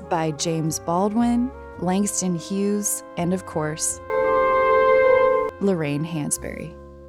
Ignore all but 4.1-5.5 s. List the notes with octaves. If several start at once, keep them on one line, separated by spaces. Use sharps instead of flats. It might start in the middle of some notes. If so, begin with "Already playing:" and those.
Already playing: A4 C5
G4
G4
A4
A4
B4
A4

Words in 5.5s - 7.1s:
Lorraine Hansberry.